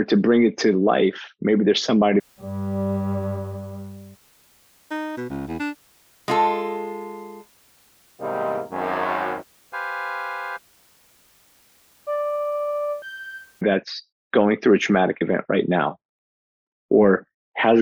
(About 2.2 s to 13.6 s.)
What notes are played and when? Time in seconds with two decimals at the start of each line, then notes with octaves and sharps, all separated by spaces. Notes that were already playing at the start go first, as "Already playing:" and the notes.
2.41 G2 G3
4.91 D#4
5.17 B2
5.30 C#2
5.48 E2
5.60 D4
6.28 G#3 F4 A4
8.21 E2 G#2 C3 G3 A#3 D#4
8.71 G#1 F#2
9.73 G4 B4 C5 F5 G#5
12.07 D5
13.02 G6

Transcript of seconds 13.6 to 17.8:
that's going through a traumatic event right now or has